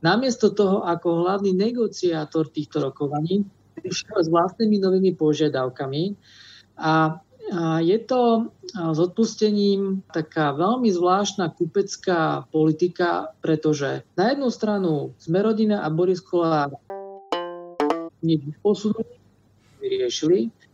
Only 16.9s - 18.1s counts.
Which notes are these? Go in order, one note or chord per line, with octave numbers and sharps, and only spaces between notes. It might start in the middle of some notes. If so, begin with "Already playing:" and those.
Already playing: G3
F3
D3
E3